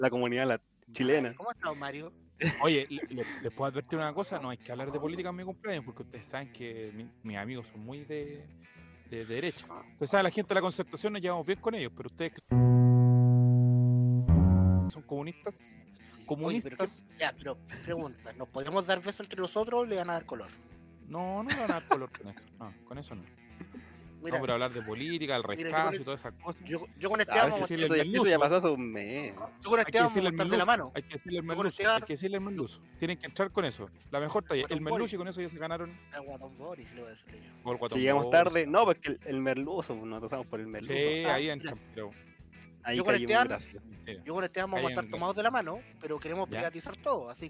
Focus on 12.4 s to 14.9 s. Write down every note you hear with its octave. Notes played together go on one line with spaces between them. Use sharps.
B2
E2
F#2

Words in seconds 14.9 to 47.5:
son comunistas, Oye, pero, comunistas, ¿qué- ya, pero pregunta, ¿nos podemos dar besos entre nosotros o le van a dar color? no, no le van a dar color con eso. No, con eso no. Mira, no, pero hablar de política, el el- y todas esas cosas. yo, yo con ver vamos a decirle el eso ya merluzo. pasó hace un mes. yo con Hay que Esteban vamos a el estar de la merluzo, mano. hay que decirle el merluzo, Esteban- hay que decirle el merluzo. Tienen que entrar con eso. La mejor talla, el merluzo y con eso ya se ganaron A Guatón Boris, le voy a decir yo. el Si llegamos Boris. tarde, no, porque el, el merluzo, pues, nos pasamos por el merluzo. Sí, Ah, ahí entran, pero Ahí yo con gracias. mentira. Yo con Esteban vamos a estar tomados de la mano, pero queremos privatizar todo, así